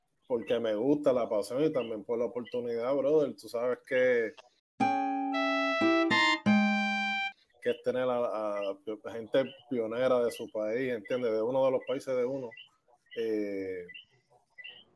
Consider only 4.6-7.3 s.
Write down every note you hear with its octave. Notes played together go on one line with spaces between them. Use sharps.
C#4 G#4 G5
E5
E4 G4
D#4 A5 A#5 C6 A6
G#3 G5